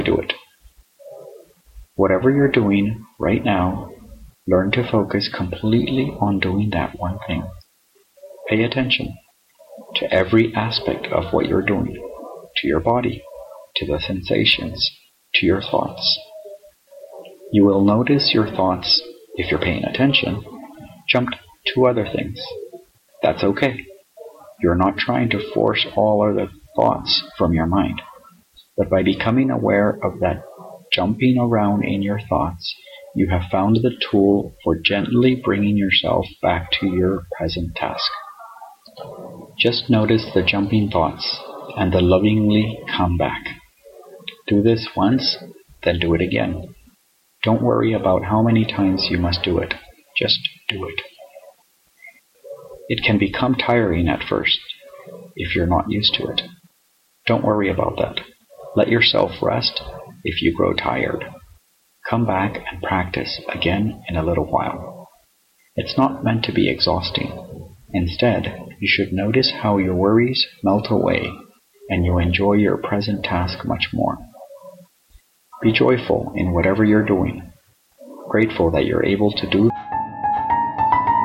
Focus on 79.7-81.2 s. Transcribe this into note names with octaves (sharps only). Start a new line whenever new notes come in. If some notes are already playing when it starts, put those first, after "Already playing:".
Already playing: G#5
A5
G#5
A5
A#5
A5
B5
A#5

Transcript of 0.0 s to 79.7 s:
do it. Whatever you're doing right now, learn to focus completely on doing that one thing. Pay attention to every aspect of what you're doing, to your body, to the sensations, to your thoughts. You will notice your thoughts, if you're paying attention, jumped to other things. That's okay. You're not trying to force all other thoughts from your mind. But by becoming aware of that jumping around in your thoughts, you have found the tool for gently bringing yourself back to your present task. Just notice the jumping thoughts and the lovingly come back. Do this once, then do it again. Don't worry about how many times you must do it. Just do it. It can become tiring at first if you're not used to it. Don't worry about that. Let yourself rest if you grow tired. Come back and practice again in a little while. It's not meant to be exhausting. Instead, you should notice how your worries melt away and you enjoy your present task much more. Be joyful in whatever you're doing, grateful that you're able to do